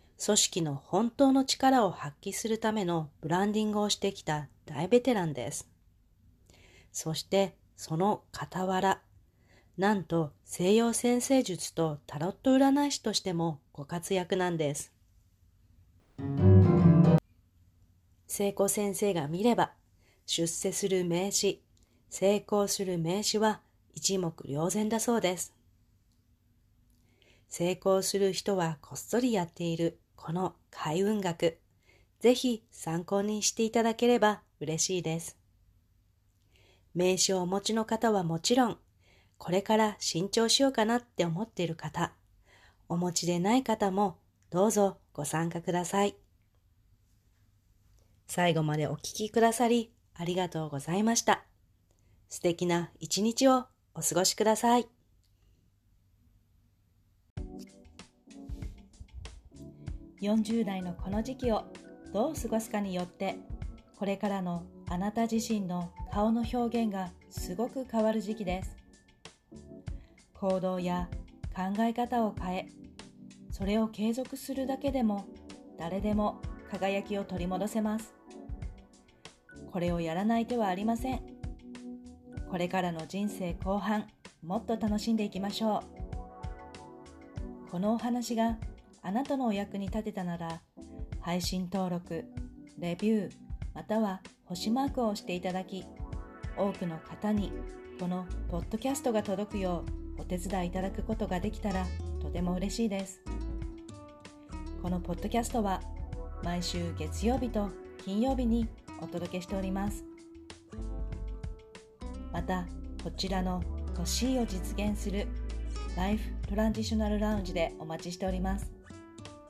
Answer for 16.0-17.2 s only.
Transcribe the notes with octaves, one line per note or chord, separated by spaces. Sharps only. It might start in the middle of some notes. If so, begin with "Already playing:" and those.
C#3
G2 F#3
E2 D3 E3 G3 F4 C5
D3 E3 F3
D#3 G4 A4 B4 D5 D#5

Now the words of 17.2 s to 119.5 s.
聖子先生が見れば、出世する名詞、成功する名詞は一目瞭然だそうです。成功する人はこっそりやっているこの開運学、ぜひ参考にしていただければ嬉しいです。名刺をお持ちの方はもちろん、これから新調しようかなって思っている方、お持ちでない方もどうぞご参加ください。最後までお聴きくださりありがとうございました。素敵な一日をお過ごしください。40代のこの時期を どう過ごすかによってこれからのあなた自身の顔の表現がすごく変わる時期です。行動や考え方を変えそれを継続するだけでも誰でも輝きを取り戻せます。これをやらない手はありません。これからの人生後半もっと楽しんでいきましょう。このお話があなたのお役に立てたなら配信登録レビューまたは星マークを押していただき多くの方にこのポッドキャストが届くようお手伝いいただくことができたらとても嬉しいです。このポッドキャストは毎週月曜日と金曜日にお届けしております。またこちらの欲しいを実現するライフトランジショナルラウンジでお待ちしております。